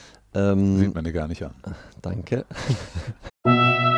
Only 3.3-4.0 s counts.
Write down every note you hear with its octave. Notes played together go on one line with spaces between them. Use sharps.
B2 E5